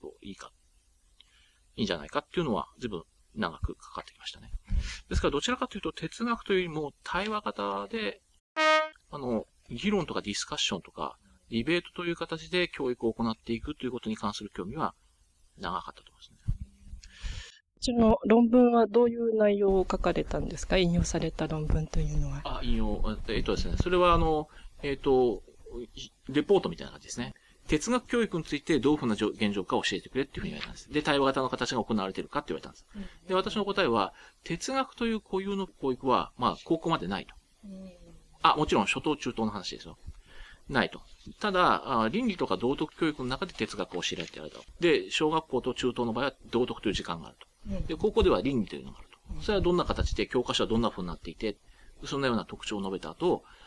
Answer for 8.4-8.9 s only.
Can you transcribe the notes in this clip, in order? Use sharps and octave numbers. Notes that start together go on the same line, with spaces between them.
D#4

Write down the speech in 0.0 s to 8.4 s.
いか、いいんじゃないかっていうのは、随分長くかかってきましたね。ですから、どちらかというと、哲学というよりも、対話型で、